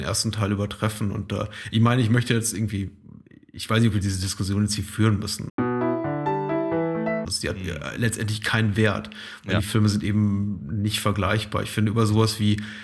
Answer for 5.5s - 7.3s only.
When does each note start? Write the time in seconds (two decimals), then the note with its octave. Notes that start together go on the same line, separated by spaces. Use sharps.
5.58 B2
5.81 E4
6.04 D3
6.26 G3 A5
6.49 E4
6.72 E3
6.95 A3
7.06 E5